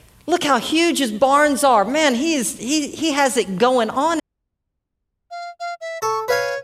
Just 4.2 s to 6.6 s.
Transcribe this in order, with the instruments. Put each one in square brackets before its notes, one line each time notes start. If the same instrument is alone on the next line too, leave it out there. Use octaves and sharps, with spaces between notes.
[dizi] F5
F5
E5
[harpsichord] A4 [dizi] C#6
[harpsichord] B4 F5 G#5 [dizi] C#5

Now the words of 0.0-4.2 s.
Look how huge his barns are. Man, he, is, he, he has it going on.